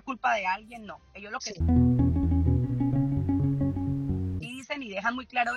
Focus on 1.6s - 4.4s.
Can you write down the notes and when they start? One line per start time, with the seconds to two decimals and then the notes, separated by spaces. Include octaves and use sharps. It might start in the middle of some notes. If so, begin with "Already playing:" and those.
Already playing: E2
1.69 B3
1.76 B2
1.99 E2 C#4
2.16 C#4
2.23 E2
2.31 C#4
2.46 B2 C#4
2.64 C#4
2.69 B2
2.80 C#4
2.93 C#3 C#4
3.12 C#4
3.16 F#2
3.29 C#4
3.39 C#3 C#4
3.61 F#2 C#4
3.76 C#4
3.87 C#3
4.09 F#2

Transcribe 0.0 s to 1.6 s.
culpa de alguien, no. Ellos lo que sí.